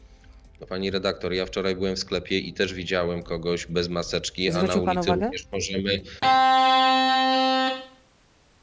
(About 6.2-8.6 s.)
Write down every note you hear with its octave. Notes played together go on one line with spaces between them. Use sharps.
C5 G5